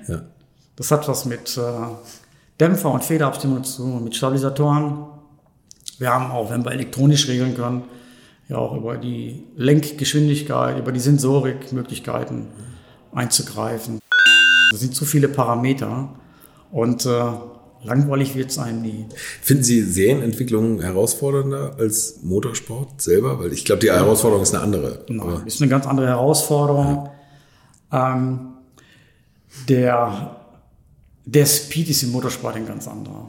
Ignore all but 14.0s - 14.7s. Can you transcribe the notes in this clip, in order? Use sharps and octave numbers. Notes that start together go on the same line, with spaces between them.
F#6
G6
F7